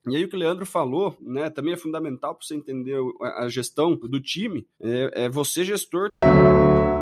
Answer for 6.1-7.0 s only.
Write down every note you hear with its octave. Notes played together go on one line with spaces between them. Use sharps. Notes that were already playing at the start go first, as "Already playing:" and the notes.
D2 D3 F#3 E5